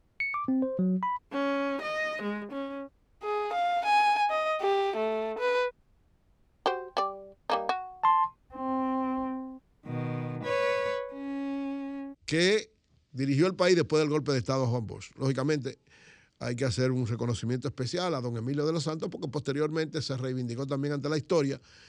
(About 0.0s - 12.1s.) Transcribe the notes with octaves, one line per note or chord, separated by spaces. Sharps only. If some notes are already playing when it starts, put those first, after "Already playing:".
C#7
D6
C4
C5
F#3
B5
C#4
D#5
G#3
C#4
G#4
F5
G#5
D#5
G4
A3
B4
F#4 G4 C5
G3 D5
G3 A#3 D#4
F#4
A5 C6
C4
B2 D#3
B4 C#5
C#4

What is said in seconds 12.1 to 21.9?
que dirigió el país después del golpe de Estado a Juan Bosch. Lógicamente, hay que hacer un reconocimiento especial a don Emilio de los Santos porque posteriormente se reivindicó también ante la historia,